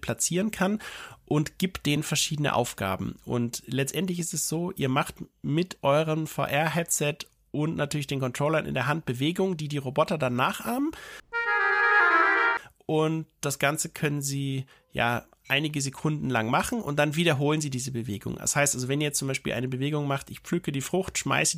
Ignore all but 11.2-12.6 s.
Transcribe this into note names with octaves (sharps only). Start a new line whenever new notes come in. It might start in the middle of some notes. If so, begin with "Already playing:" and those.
A#4
G#4
G4
G#4
A#4
G#4
F4
E4
G4
A#4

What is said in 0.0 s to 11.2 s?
platzieren kann und gibt denen verschiedene Aufgaben. Und letztendlich ist es so, ihr macht mit eurem VR-Headset und natürlich den Controllern in der Hand Bewegungen, die die Roboter dann nachahmen.